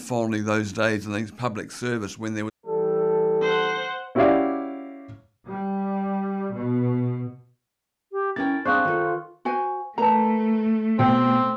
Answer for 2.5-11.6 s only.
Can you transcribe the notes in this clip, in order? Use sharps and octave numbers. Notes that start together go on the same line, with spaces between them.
E3 G3 A4
C5 F#5
C#4 E4 F#4 G4 D5 F5
G3
B2
G4
C#4 E4 A#4 G5 A6
C4 D4 G#4 C5 F5 C#6 F#6
D#3 F4 A4
F#4 C5 G#5
A3 A#4 B4 A5 A#5
B2 C4 G5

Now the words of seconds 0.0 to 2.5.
fondly those days in things public service when there